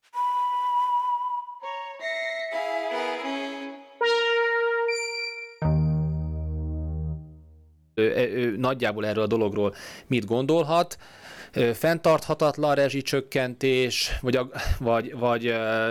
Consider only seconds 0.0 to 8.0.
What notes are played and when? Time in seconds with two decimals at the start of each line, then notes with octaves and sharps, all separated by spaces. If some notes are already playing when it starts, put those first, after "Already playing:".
0.15 B5
1.61 C#5 A#5
2.01 E5 A#6 C7 C#7
2.51 E4 G#4 F5
2.90 B3 A#4
3.23 C#4
4.01 A#4
4.88 D7
5.62 D#2 D#3